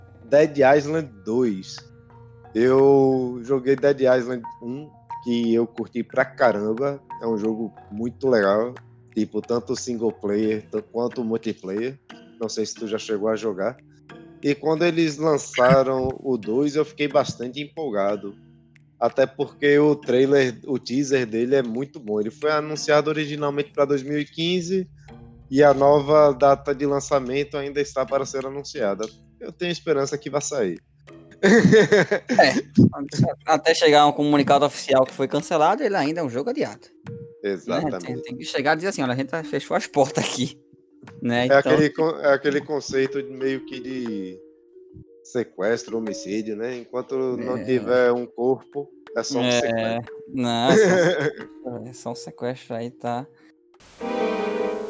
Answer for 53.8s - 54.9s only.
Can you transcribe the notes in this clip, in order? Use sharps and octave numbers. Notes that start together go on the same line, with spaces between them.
G3 A#3 C4 D#4 G4 B4
A3
G#3
A3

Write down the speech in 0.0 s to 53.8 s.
Dead Island 2. Eu joguei Dead Island 1, que eu curti pra caramba. É um jogo muito legal. Tipo, tanto single player quanto multiplayer. Não sei se tu já chegou a jogar. E quando eles lançaram o 2, eu fiquei bastante empolgado. Até porque o trailer, o teaser dele é muito bom. Ele foi anunciado originalmente para 2015 e a nova data de lançamento ainda está para ser anunciada. Eu tenho esperança que vai sair. É, até chegar um comunicado oficial que foi cancelado, ele ainda é um jogo adiado. Exatamente. Né? Tem, tem, que chegar e dizer assim: olha, a gente fechou as portas aqui. Né? É, então... aquele, é aquele conceito de meio que de sequestro, homicídio, né? Enquanto é... não tiver um corpo, é só um é... sequestro. Não, é só, é só um sequestro aí, tá?